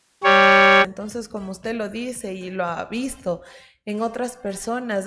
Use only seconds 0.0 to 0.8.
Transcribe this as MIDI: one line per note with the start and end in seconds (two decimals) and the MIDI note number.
0.24 0.81 55
0.24 0.81 73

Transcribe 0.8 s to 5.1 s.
Entonces, como usted lo dice y lo ha visto, en otras personas.